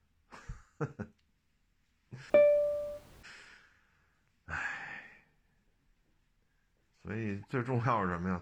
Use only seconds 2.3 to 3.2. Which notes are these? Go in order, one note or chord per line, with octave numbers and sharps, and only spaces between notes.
D5